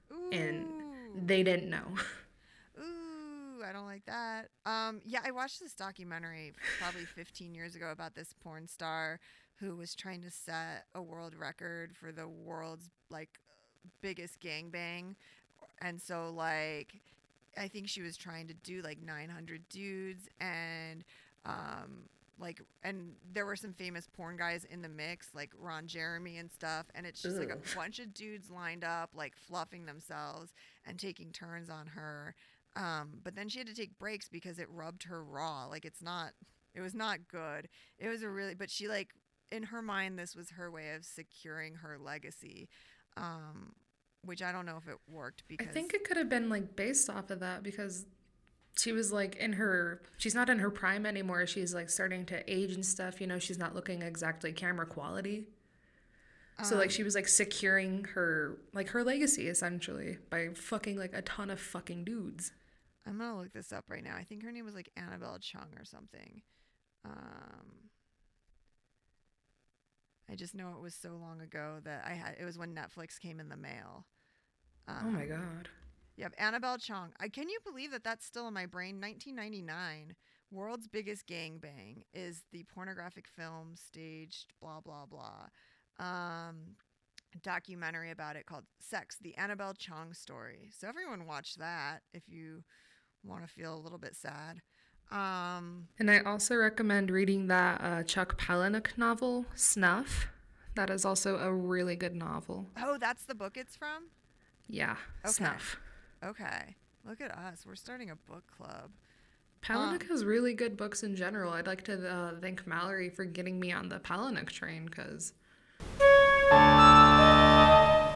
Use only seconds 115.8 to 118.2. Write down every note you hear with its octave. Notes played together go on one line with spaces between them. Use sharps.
C#5
D2 A5
E6
D#5